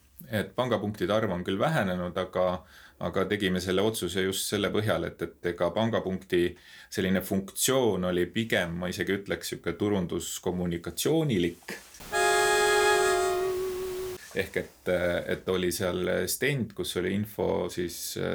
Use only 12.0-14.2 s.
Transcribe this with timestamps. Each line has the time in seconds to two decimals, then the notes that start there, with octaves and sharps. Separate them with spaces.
12.13 F4 F#4 G#4 D#5 F5 G#5